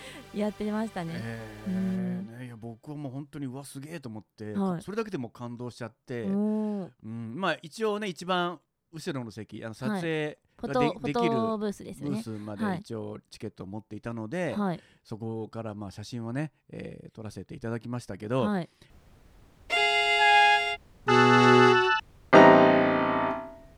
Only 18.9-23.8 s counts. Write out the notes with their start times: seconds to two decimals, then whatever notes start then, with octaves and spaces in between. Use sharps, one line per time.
19.70 G#4 F5
20.21 G#5
21.08 B2 F#4 G#4 A5 E6 F#6
22.33 A1 G3 B3 C4 D#4 A#5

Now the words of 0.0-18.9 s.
やってましたね。えねいや僕はもう本当にうわすげえと思って、はい。それだけでもう感動しちゃって、うん、まあ一応ね一番後ろの席あの撮影がで,、できるブースですよね。ブースまではい。一応チケットを持っていたので、はい。そこからまあ写真をね、えー撮らせていただきましたけど、はい。